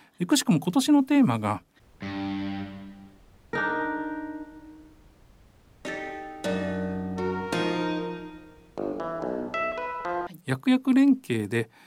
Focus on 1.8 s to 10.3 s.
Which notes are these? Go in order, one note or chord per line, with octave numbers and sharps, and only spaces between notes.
G2
D4 D#4 A#4
D#4 G4 A4
F#2 D4 D#4
F#4 A#4
F3 D#4 F5 C#6
G1
E3
B1
E5
B4
F3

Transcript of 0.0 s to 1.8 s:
いくしくも今年のテーマが